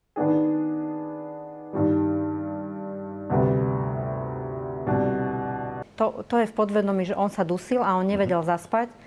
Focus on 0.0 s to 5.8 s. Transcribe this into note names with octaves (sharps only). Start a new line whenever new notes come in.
D#3 B3 D4 G#4
G2 D#3 G3
D2 C3 G3 B3
C2 B2 G3 D4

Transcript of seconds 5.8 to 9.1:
to, to je v podvedomí, že on sa dusil a on nevedel Mhm. zaspať